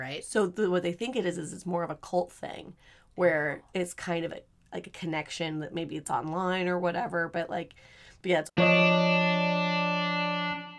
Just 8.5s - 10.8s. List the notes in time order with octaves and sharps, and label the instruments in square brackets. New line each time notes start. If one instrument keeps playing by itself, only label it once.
[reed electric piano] F3 C#5 D#5 [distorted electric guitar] D4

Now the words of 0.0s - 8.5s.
right? So the, what they think it is is it's more of a cult thing, where it's kind of a, like a connection that maybe it's online or whatever. But like, but yeah, it's